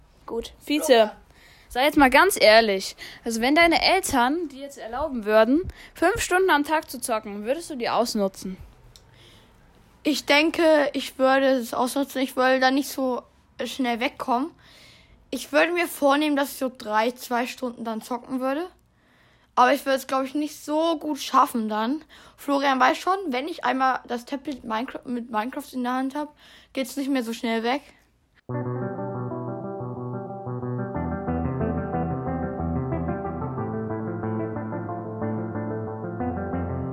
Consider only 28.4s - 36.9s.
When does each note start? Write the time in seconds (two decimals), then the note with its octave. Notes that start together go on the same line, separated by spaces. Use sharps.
28.49 B2 D4
28.66 B2
28.76 C4
28.82 G3
28.98 G3 D4
29.14 B2
29.31 B2 E4
29.48 G3
29.64 G3
29.80 B2
29.97 B2
30.13 G3
30.30 G3
30.46 B2
30.62 B2
30.78 G3
30.95 E2 D4
31.11 G3
31.27 E2 B3
31.45 C3
31.60 E2 A3
31.77 G3
31.93 E2 B3
32.10 C3
32.26 E2 C4
32.43 G3
32.59 E2
32.76 C3
32.92 E2 E4
33.08 G3 F4
33.24 E2 G4
33.41 C3 A4
33.57 A2 G4
33.73 A3
33.90 A2 E4
34.07 F3
34.23 A2
34.39 A3 E4
34.56 A2 D4
34.72 F3 D4
34.89 A2 F4
35.05 A3
35.22 A2 D4
35.38 F3
35.55 A2 D4
35.71 A3
35.87 A2
36.04 F3
36.20 F2 B3
36.37 G3
36.53 F2 C4
36.69 C3